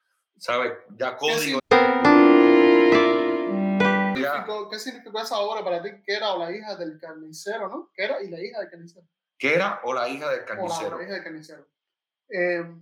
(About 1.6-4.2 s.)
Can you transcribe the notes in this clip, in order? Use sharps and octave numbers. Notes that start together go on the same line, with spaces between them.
B3 C4 A#4
D4 E4 F4 A#4
D5 E5
G3
G4 B4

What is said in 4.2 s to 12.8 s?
¿Qué ya. ¿Qué significó esa obra para ti? ¿Que era o la hija del carnicero, no? ¿Que era y la hija del carnicero? ¿Que era o la hija del carnicero? O la, hija del carnicero. Eh,